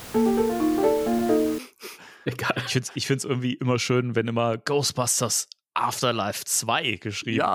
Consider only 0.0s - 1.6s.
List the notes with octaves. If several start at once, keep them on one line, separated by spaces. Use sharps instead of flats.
A#3 A4
G4
A4 A#4
F4
D#4 F4
G4
A4 D5
A#3 F4
F4
D#4 A4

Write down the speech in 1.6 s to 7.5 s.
Egal. Ich finde es ich find's irgendwie immer schön, wenn immer Ghostbusters Afterlife 2 geschrieben Ja.